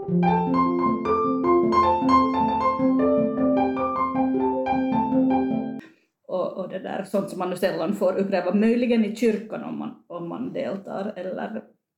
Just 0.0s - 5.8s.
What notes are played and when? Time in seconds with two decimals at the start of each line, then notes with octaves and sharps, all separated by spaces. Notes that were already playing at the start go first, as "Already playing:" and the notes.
Already playing: G4
0.08 F3
0.23 G5
0.27 A4 A5
0.47 C4
0.54 C6
0.66 F4
0.79 C6
0.86 A3
1.05 A4 D6
1.25 C4
1.44 F4 C6
1.63 A3
1.72 C6
1.82 C5 A5
2.02 C4
2.09 C6
2.21 A4
2.34 A5
2.41 A3
2.48 A5
2.60 C5 C6
2.79 C4
2.99 A4 D5
3.18 A3
3.37 C4 D5
3.56 G4 G5
3.76 C5 D6
3.96 C4 C6
4.15 C4 G5
4.34 G4
4.40 A5
4.53 C5
4.66 G5
4.72 C4
4.92 A3 A5
5.12 C4
5.30 G4 G5
5.51 A3